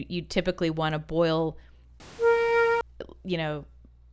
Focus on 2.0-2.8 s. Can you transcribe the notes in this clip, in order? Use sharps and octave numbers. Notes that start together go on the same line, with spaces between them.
A#4